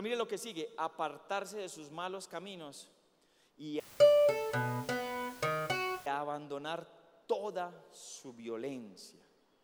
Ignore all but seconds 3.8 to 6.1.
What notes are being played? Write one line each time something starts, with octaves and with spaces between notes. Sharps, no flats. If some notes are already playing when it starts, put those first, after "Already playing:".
D5
A4
B2
B3
D#3
F#4